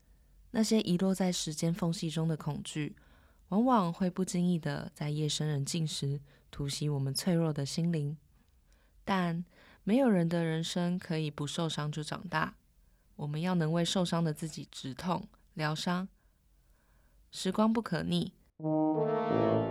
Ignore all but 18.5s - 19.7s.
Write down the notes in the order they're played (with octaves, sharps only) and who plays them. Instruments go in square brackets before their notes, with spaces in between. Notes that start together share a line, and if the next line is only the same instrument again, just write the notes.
[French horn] D#3
[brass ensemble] A3 A#3 [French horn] A4
[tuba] A1 [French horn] A#2